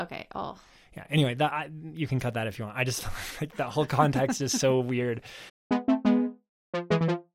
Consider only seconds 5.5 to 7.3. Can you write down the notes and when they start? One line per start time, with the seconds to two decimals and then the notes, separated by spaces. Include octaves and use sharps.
5.71 G#3 B3
5.88 A3 C4
6.05 G#3 B3
6.74 F3
6.90 E3 G#3
7.01 E3
7.08 F3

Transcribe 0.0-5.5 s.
Okay. Oh, Yeah. Anyway, that I, you can cut that if you want. I just like that whole context is so weird.